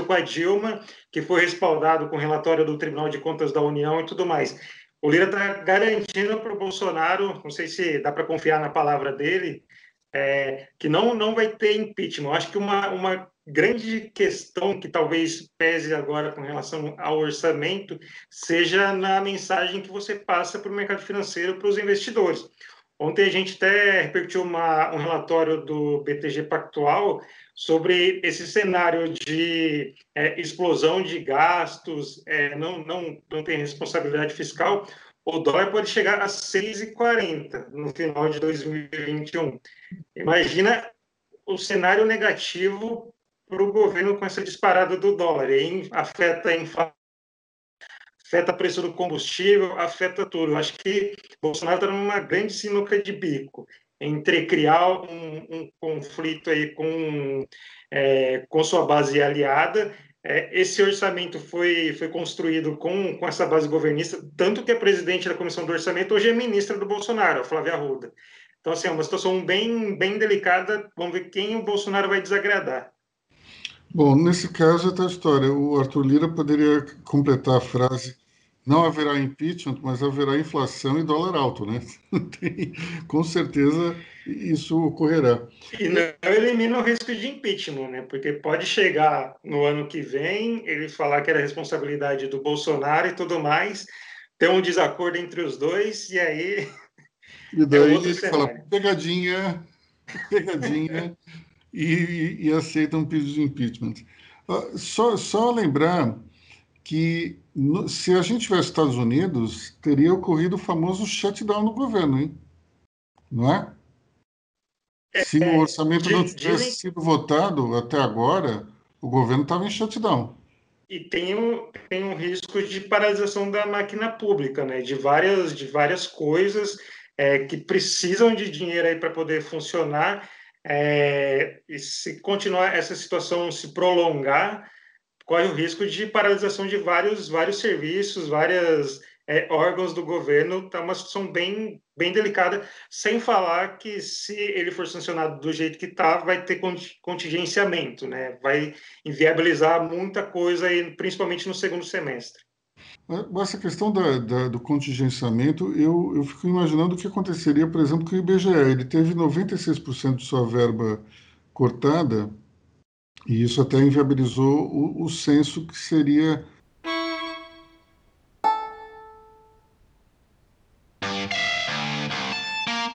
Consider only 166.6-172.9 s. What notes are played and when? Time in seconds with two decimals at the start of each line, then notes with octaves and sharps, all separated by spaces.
166.85 E4 C#6
168.44 A4
171.03 G2
171.32 E5 F5
171.67 D2
172.10 C2
172.32 A5
172.67 A#3